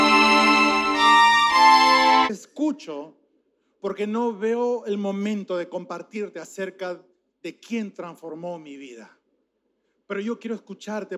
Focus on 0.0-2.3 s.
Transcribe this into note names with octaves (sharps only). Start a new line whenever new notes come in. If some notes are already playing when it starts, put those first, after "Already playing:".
Already playing: A3 D4 G4 C6 E6
A#5 D6
C4 E4 A4 A5 C6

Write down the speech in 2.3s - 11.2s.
escucho porque no veo el momento de compartirte acerca de quién transformó mi vida pero yo quiero escucharte